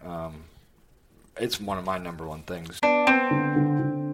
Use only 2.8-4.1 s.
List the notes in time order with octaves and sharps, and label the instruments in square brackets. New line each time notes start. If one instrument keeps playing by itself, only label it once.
[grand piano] B3 [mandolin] D4
[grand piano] B3 [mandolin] C4
[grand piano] D3
D3
D3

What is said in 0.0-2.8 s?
Um, it's one of my number one things.